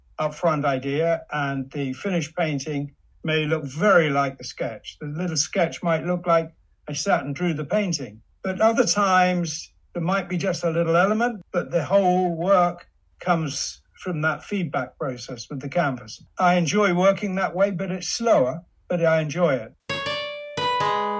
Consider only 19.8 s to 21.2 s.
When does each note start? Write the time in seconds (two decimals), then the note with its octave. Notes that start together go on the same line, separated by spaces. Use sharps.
19.89 C#5
20.06 D5
20.57 B4
20.80 G#3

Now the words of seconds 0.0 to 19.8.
upfront idea, and the finished painting may look very like the sketch. The little sketch might look like I sat and drew the painting. But other times there might be just a little element, but the whole work comes from that feedback process with the canvas. I enjoy working that way, but it's slower, but I enjoy it.